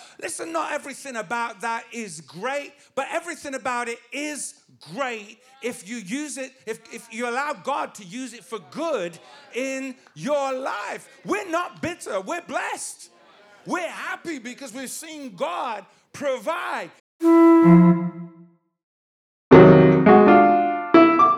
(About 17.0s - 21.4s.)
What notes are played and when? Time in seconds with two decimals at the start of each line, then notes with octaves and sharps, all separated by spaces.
17.22 E4
17.62 F3
19.51 F2 C3 D#3 F#3
20.06 G#3 F#4
20.26 D4 F4
20.94 E4
21.19 D6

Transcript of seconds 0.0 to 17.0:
Listen not everything about that is great but everything about it is great if you use it if, if you allow god to use it for good in your life. We're not bitter we're blessed. We're happy because we've seen god provide.